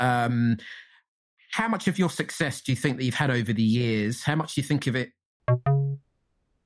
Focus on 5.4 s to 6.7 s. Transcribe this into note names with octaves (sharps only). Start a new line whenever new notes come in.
B2
C#3